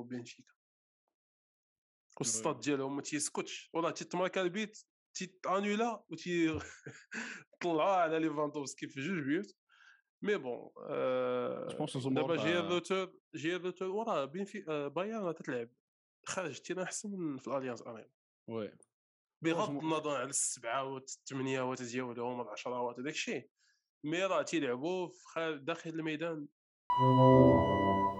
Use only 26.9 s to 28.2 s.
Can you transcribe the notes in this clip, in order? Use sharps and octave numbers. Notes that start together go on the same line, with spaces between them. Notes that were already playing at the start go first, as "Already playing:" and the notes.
Already playing: B5
C3
C3
E2
G2
G2
G2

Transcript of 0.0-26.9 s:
بنفيكا. والسطاد ديالهم ما تيسكتش. والله تيتماركا البيت تيتانولا و طلعوها على ليفاندوفسكي في جوج بيوت. mais bon دابا j'ai j'ai وراه بين في بايرن تتلعب خارج تينا احسن في الاليانس ارينا oui بغض النظر على السبعه والثمانيه ديالهم العشرات وداك الشيء mais راه تيلعبوا داخل الميدان